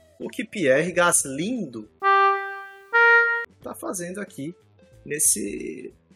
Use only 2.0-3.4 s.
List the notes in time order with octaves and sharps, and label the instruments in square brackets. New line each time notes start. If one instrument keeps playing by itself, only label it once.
[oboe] G4
A#4